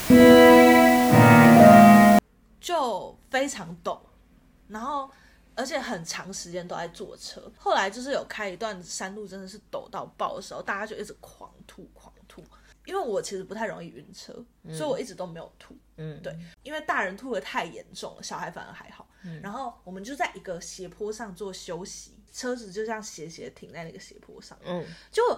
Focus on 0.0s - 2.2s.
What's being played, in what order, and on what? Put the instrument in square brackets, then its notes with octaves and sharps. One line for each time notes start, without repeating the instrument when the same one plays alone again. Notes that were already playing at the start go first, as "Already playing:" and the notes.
[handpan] B3 [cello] E4
[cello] A#2 D#3
[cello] G#3 [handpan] D#5 F5